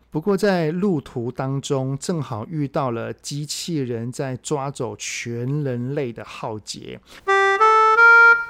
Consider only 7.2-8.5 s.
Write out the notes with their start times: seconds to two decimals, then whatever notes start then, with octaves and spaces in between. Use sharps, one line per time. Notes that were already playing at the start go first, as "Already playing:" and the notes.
7.28 G4
7.60 A4
7.97 A#4